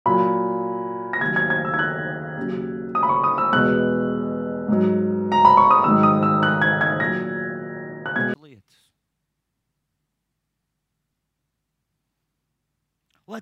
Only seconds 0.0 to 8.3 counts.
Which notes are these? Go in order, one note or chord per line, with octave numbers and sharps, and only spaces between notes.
A#2 F#3 B5
A#6
D#2 D#3 F#3 G#6
G#6
G#6
E6
G#6
F#6
D#2 C#3 F#3
D#6
B5
C#6
D#6
E6
E2 B2 G#3 F#6
G#2 F#3
A#5
B5
C#6
D#6
G#2 D#3 F#3 E6
D#6
E6
F#6
G#6
G#6
A#2 F#3 A#6
F#6
B2 G#3 G#6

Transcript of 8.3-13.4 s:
lietas. Lai